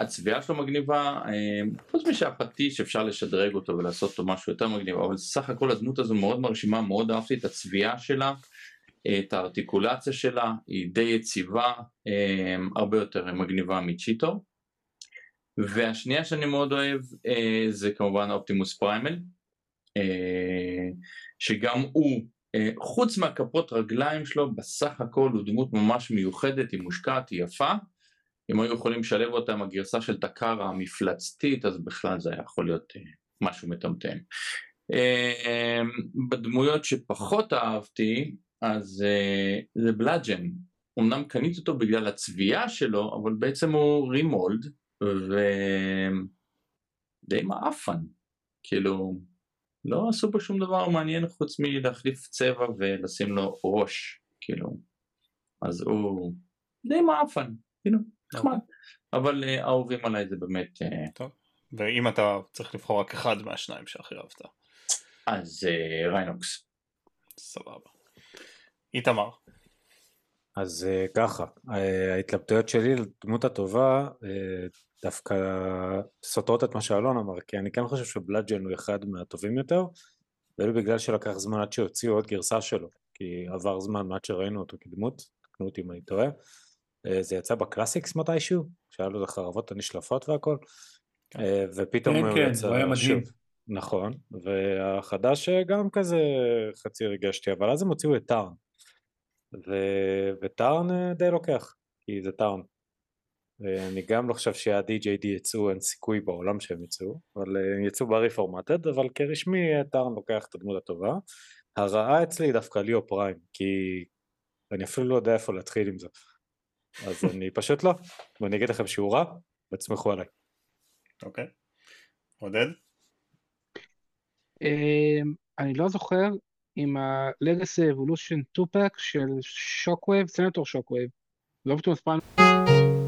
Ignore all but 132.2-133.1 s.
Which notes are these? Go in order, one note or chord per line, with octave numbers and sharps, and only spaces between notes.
F#3 G#4
C#3 A#4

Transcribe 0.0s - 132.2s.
הצביעה שלו מגניבה, uh, חוץ משהפטיש אפשר לשדרג אותו ולעשות אותו משהו יותר מגניב, אבל סך הכל הדמות הזו מאוד מרשימה, מאוד אהבתי את הצביעה שלה, uh, את הארטיקולציה שלה, היא די יציבה, הרבה יותר מגניבה מצ'יטו. והשנייה שאני מאוד אוהב זה כמובן אופטימוס פריימל, שגם הוא, חוץ מהכפות רגליים שלו, בסך הכל הוא דמות ממש מיוחדת, היא מושקעת, היא יפה. אם היו יכולים לשלב אותה עם הגרסה של טקארה המפלצתית אז בכלל זה היה יכול להיות uh, משהו מטמטם. Uh, בדמויות שפחות אהבתי אז uh, זה בלאג'ן, אמנם קניתי אותו בגלל הצביעה שלו אבל בעצם הוא רימולד ודי מעפן, כאילו לא עשו פה שום דבר מעניין חוץ מלהחליף צבע ולשים לו ראש, כאילו, אז הוא די מעפן, כאילו. נחמד. אבל אה, אהובים עליי זה באמת... אה, טוב. ואם אתה צריך לבחור רק אחד מהשניים שהכי אהבת. אז אה, ריינוקס. סבבה. איתמר. אז ככה, ההתלבטויות שלי לדמות הטובה דווקא סותרות את מה שאלון אמר, כי אני כן חושב שבלאג'ן הוא אחד מהטובים יותר, ולו בגלל שלקח זמן עד שהוציאו עוד גרסה שלו, כי עבר זמן עד שראינו אותו כדמות, תקנו אותי אם אני טועה. אה, זה יצא ב Classics מתישהו, שהיה לו חרבות הנשלפות והכל, כן. אה, ופתאום כן, הוא כן, יצא הוא היה מדהים. שוב. נכון, והחדש גם כזה חצי הרגשתי, אבל אז הם הוציאו את טארן, ו... וטארן אה, די לוקח, כי זה טארן. ואני גם לא חושב שה-DJD יצאו, אין סיכוי בעולם שהם יצאו, אבל הם יצאו בריפורמטד, אבל כרשמי טארן לוקח את הדמות הטובה. הרעה אצלי היא דווקא ליאו פריים, כי אני אפילו לא יודע איפה להתחיל עם זה. אז אני פשוט לא, ואני אגיד לכם שהוא רע, ותסמכו עליי. אוקיי. עודד? אמ, אני לא זוכר אם ה-Legacy Evolution 2-Pack של שוקווייב, סנטור שוקווייב, ואופטימוס פריים